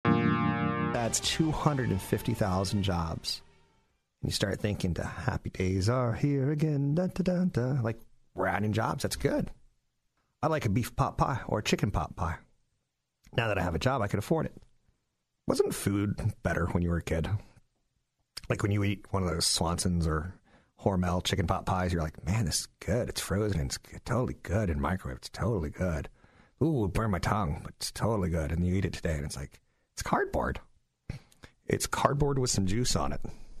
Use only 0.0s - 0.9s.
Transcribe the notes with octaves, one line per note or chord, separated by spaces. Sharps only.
F#2 A#2 D#3 F#3 A3 D4